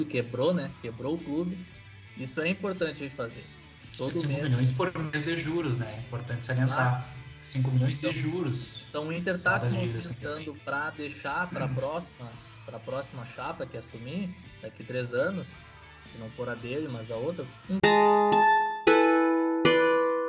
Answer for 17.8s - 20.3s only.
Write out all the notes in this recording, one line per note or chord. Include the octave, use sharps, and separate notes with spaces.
G#3 A5 A#5
A5
E4 A4 B4 G#5
B4 D5 C6